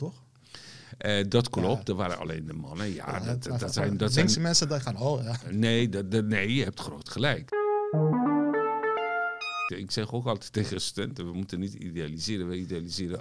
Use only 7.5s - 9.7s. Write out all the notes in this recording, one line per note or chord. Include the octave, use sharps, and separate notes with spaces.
G#4
D#3
B3
D4
A4
A4
F5
D#6